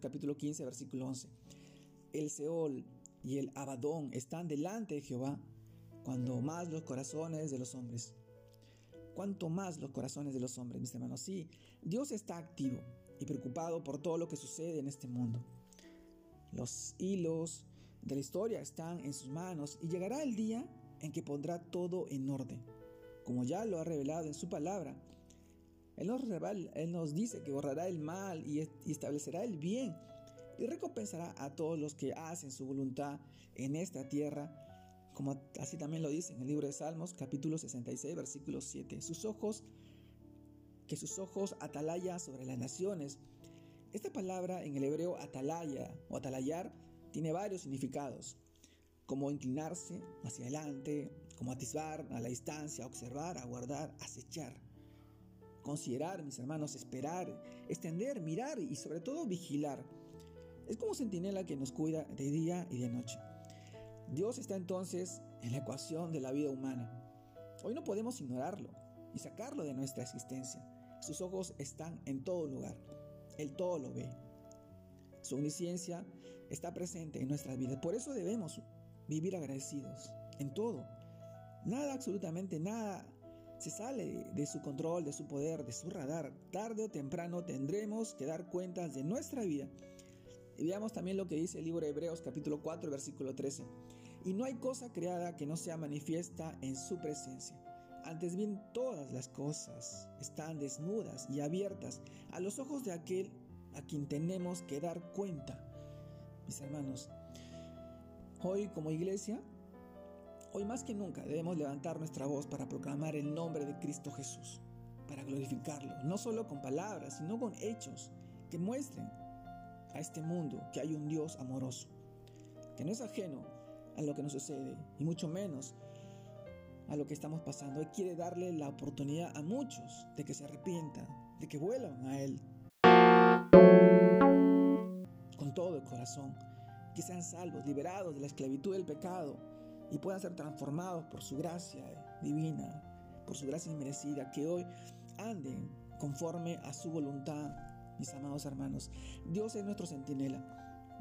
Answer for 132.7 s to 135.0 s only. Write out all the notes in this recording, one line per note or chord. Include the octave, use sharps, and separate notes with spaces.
F3 A#3 F#4
F3 F#3 A3 F#4 C#5
C#4